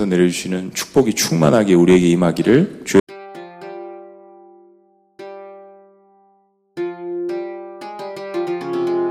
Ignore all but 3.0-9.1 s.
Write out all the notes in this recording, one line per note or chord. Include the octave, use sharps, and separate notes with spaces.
G3 G4
F3 F4
G3 G4
G3 G4
F3 F4
G3 G4
G#3 G#4
G3 G4
G3 G4
F3 F4
F3 F4
C#3 C#4
C3 C4
G#3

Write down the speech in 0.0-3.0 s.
내려주시는 축복이 충만하게 우리에게 임하기를 주의